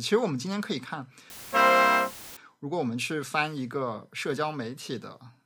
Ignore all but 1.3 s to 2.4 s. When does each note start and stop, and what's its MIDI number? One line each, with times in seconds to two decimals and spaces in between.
1.54 2.04 55
1.54 2.04 58
1.54 2.04 60
1.54 2.04 64
1.54 2.04 72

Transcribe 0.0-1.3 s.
其实我们今天可以看，